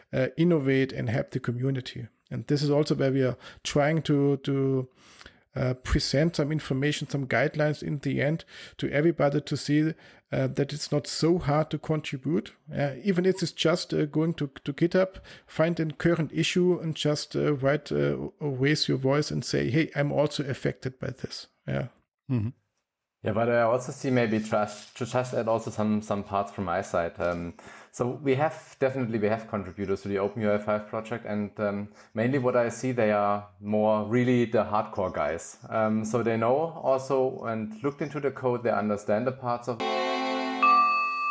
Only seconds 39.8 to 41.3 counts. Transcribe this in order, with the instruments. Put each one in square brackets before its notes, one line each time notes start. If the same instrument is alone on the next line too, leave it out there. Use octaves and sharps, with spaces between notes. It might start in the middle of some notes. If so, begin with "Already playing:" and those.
Already playing: [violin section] A3 C4 F#4
[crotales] D6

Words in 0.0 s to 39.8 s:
innovate and help the community. And this is also where we are trying to, to uh, present some information, some guidelines in the end to everybody to see uh, that it's not so hard to contribute. Uh, even if it's just uh, going to, to GitHub, find a current issue and just uh, write uh, raise your voice and say, Hey, I'm also affected by this. Yeah. Mm -hmm. Yeah, but I also see maybe trust to just add also some some parts from my side. Um, so we have definitely we have contributors to the OpenUI5 project, and um, mainly what I see they are more really the hardcore guys. Um, so they know also and looked into the code, they understand the parts of